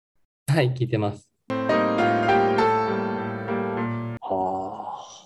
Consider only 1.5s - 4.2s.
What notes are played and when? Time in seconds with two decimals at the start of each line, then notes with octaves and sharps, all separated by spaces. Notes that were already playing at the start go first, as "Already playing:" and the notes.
Already playing: A2 C4 C5
1.69 G3 A#3 D#4 D#5
1.98 A2 F4 F5
2.23 F5
2.28 G3 A#3 G4 G5
2.58 A2 A4 A5
2.88 G3 A#3
3.17 A2
3.48 G3 A#3
3.77 A#2